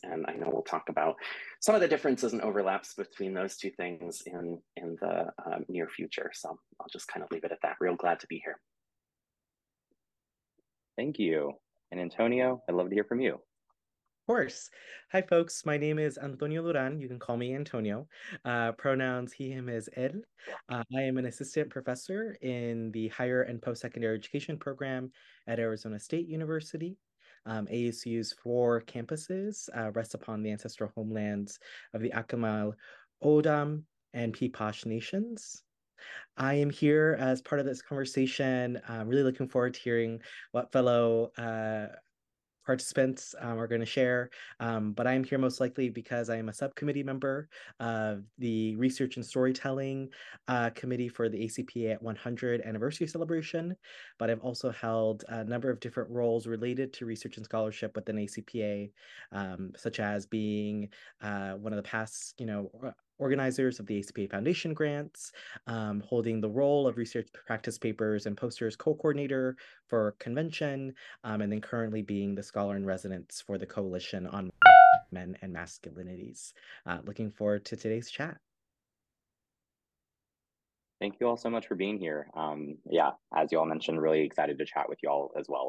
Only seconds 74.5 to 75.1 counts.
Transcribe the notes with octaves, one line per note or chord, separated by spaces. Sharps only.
F5 F#5 F6